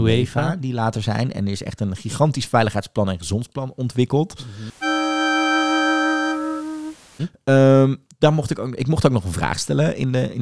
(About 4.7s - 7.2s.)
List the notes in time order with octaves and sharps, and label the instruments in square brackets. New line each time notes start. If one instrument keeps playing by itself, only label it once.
[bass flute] D#4 [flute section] C#5 E6 [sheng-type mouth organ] G5 G6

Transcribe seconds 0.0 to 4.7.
UEFA. Die later zijn. En er is echt een gigantisch veiligheidsplan en gezondsplan ontwikkeld.